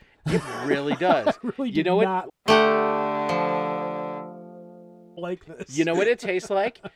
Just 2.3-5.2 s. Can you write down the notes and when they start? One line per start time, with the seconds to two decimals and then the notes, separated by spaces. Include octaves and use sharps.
2.48 D3 A3 G4 F#5
3.29 F3